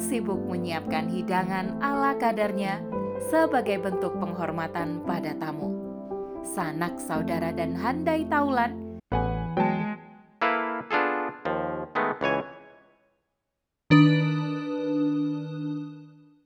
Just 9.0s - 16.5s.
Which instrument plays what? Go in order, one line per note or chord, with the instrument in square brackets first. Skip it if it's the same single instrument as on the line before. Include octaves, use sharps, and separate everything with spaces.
[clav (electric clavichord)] A1 [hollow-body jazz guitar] E2 [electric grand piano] B4 F#5 G#5
[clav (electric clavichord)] F#3 B3 [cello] G#3 [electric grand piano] G5 A5
[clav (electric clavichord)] A#3 E4 A4 B4 F5
B3 D4 F4 G#4 A4
D#2 F3
D#3 G#3 A3 B3
C#2 E3 C#5 G#5
[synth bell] D#3 D4 B4 D#6